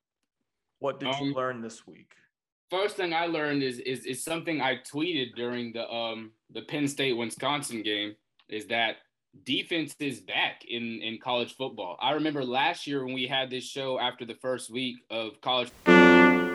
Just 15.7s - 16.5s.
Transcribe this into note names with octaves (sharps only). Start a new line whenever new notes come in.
F2 F#3 D4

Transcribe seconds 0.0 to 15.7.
What did you Um, learn this week? First thing I learned is is is something I tweeted during the um the Penn State Wisconsin game is that defense is back in in college football. I remember last year when we had this show after the first week of college